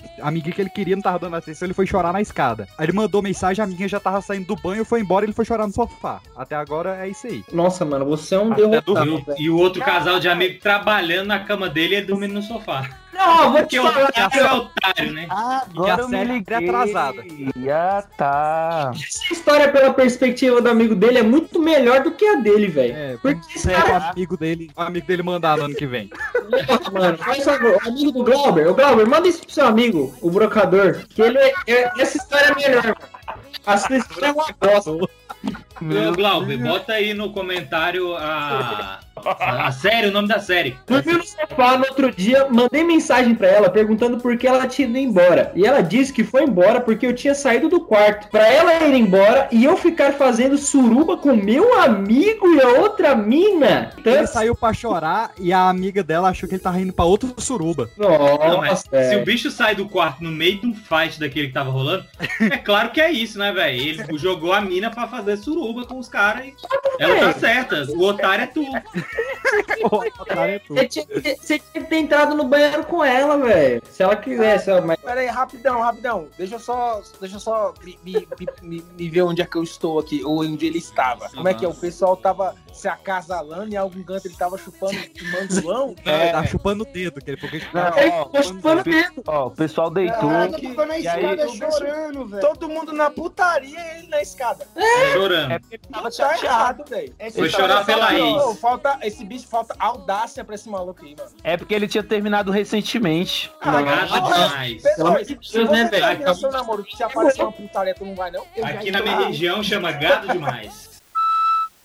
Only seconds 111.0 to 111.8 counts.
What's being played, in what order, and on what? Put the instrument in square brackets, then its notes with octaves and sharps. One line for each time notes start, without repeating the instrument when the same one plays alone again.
[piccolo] E6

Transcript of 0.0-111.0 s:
A amiguinha que ele queria não tava dando atenção, ele foi chorar na escada. Aí ele mandou mensagem, a amiguinha já tava saindo do banho, foi embora e ele foi chorar no sofá. Até agora é isso aí. Nossa, mano, você é um derrotado. E o outro casal de amigo trabalhando na cama dele e ele dormindo no sofá. Não, vou Porque te o falar. cara é otário, né? Agora eu me série liguei. é atrasada. Ah, tá. Essa história pela perspectiva do amigo dele é muito melhor do que a dele, velho. É, Porque esse ver o cara, amigo dele, o amigo dele mandar no ano que vem. mano, faz favor, o amigo do Glauber, o Glauber, manda isso pro seu amigo, o brocador, que ele é, é- essa história é melhor, mano. A sua história é uma bosta. Ô, Glauber, bota aí no comentário a, a, série, o nome da série. Dormi no sofá no outro dia, mandei mensagem pra ela perguntando por que ela tinha ido embora. E ela disse que foi embora porque eu tinha saído do quarto. Pra ela ir embora e eu ficar fazendo suruba com meu amigo e a outra mina. Ele Tanto... saiu pra chorar e a amiga dela achou que ele tava indo pra outro suruba. Não, mas Nossa, se o bicho sai do quarto no meio de um fight daquele que tava rolando, é claro que é isso, né, velho? Ele jogou a mina pra fazer suruba com os caras e ela tá certa. O otário é tu. É. Você tinha, que ter- você tinha que ter entrado no banheiro com ela, velho. Se ela quisesse, ó, mas. Pera aí, rapidão, rapidão. Deixa eu só, deixa eu só me, me- me- me- me ver onde é que eu estou aqui, ou onde ele estava. Como é que é? O pessoal tava se acasalando e em algum canto ele tava chupando um mandulão? Não, ele tava chupando o dedo, que ele que ele Não, Ele ó, ficou chupando o dedo. ó, o pessoal deitou. Eu tava na aí, escada penso- chorando, velho. Todo mundo na putaria e ele na escada. Chorando. É porque ele tava Tá chateado. velho. Foi chorar pela que- ex. Falta, esse bicho falta audácia pra esse maluco aí, mano. É porque ele tinha terminado recentemente. Nada porra. demais. Pelo amor de Deus, né, velho? seu namoro se aparecer uma putaria, tu não vai, não? Aqui na minha região chama gado demais.